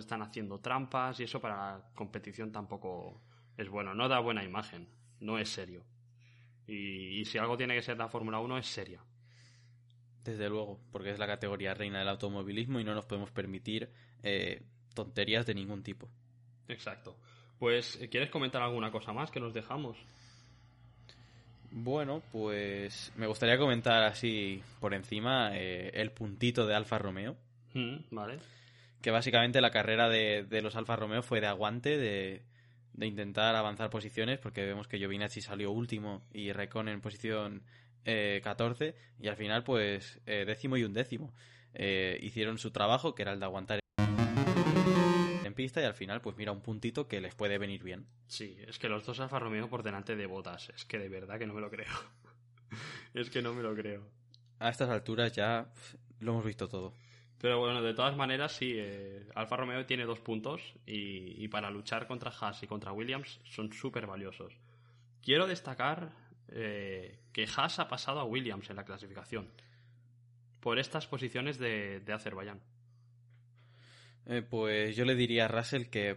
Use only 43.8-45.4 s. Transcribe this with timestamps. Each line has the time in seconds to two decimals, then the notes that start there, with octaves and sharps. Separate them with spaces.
43.99 G#2
44.18 A#2
44.37 C#3
44.47 F#3
44.57 F3
44.66 D#3
44.76 F#3
44.86 F#3
44.95 F3